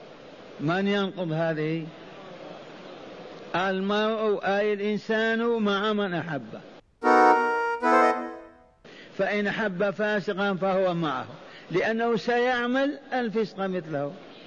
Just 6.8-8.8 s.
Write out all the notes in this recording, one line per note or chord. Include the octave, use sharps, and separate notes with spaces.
B3 D#4 F#4 A4 A#4
B3 E4 A4 B4
C5
D#5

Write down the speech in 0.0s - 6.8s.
من ينقض هذه؟ المرء أي الإنسان مع من أحب.